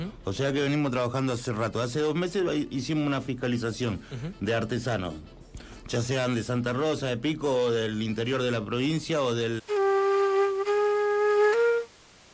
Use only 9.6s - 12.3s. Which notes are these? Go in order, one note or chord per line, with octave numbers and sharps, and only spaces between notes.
G#4
G4
G#4
A#4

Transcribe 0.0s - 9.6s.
O sea que venimos trabajando hace rato. Hace dos meses hicimos una fiscalización de artesanos. Ya sean de Santa Rosa, de Pico, o del interior de la provincia o del